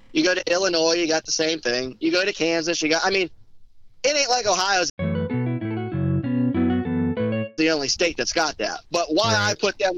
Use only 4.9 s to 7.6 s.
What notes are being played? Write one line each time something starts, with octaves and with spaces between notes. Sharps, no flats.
F#2 E3 A3 C#5
B4
B2 B3 A4
E4
A2 A3 E4
A4
F#4
F#2 C#3 F#3 E4
B2 B3 C#4
F#2 F#3 B3 E4
F#4
F#2 E3 B3 A4
A2 A3 B4
C#5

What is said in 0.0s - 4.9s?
You go to Illinois, you got the same thing. You go to Kansas, you got. I mean, it ain't like Ohio's